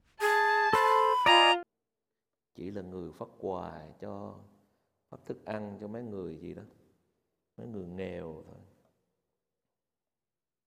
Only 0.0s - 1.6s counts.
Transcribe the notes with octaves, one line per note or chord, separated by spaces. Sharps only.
G#4 A5
A4 C5 B5
F4 D5 D#5 G#5 A#5